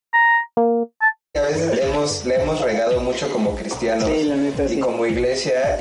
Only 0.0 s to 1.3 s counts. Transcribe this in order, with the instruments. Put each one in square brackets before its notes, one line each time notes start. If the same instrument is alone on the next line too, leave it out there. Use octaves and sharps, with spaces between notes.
[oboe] A#5
[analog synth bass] A#3
[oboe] A5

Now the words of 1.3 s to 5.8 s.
a veces hemos, le hemos regado mucho como cristianos Sí, la neta, y sí. como iglesia